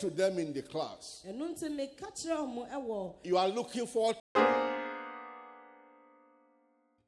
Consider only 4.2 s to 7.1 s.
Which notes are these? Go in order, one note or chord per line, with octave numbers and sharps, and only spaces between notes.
A#3 B3 D4 G#4 C5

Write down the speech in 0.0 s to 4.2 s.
to them in the class, ɛno nti meka kyerɛ ɔmo ɛwɔ You are looking forward